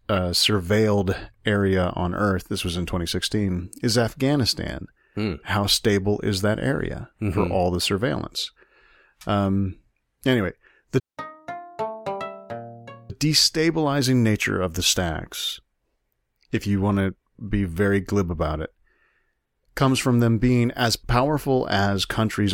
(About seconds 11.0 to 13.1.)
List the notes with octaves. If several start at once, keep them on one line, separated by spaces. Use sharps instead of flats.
D#4
F4
A3
G3
E5
A#2
C#5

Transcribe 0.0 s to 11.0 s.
uh, surveilled area on earth, this was in 2016, is Afghanistan. Hmm. How stable is that area for Mhm. all the surveillance? Um, anyway, the